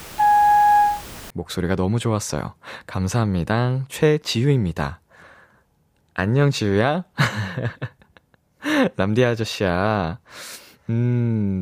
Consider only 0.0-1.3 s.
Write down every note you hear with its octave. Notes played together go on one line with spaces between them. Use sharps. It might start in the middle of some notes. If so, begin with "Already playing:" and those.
G#5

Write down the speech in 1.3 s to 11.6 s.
목소리가 너무 좋았어요. 감사합니다. 최지유입니다. 안녕, 지유야. 람디 아저씨야. 음,